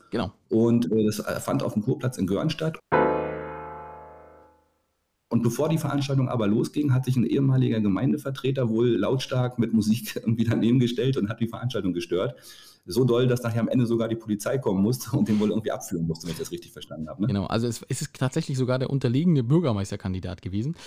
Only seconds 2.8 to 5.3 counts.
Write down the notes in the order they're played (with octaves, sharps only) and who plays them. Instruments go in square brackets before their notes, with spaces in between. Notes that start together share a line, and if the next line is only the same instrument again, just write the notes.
[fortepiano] D#2 F#3 A3 C4 D#4 B4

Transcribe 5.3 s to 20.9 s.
Und bevor die Veranstaltung aber losging, hat sich ein ehemaliger Gemeindevertreter wohl lautstark mit Musik irgendwie daneben gestellt und hat die Veranstaltung gestört so doll, dass nachher am Ende sogar die Polizei kommen musste und den wohl irgendwie abführen musste, wenn ich das richtig verstanden habe. Ne? Genau, also es, es, ist tatsächlich sogar der unterlegene Bürgermeisterkandidat gewesen.